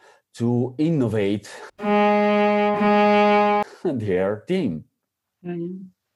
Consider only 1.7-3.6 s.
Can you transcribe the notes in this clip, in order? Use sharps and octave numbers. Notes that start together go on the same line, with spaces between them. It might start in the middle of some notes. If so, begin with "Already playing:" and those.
G#3
G#3